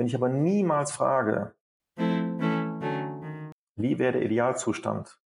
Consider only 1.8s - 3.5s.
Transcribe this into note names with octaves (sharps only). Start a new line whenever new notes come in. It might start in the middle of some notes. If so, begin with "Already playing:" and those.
F3 A3 C4 E4 A4
E3 A3 C#4 E4 A4
D3 F#3 A3 C#4
D#3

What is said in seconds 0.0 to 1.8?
Wenn ich aber niemals frage,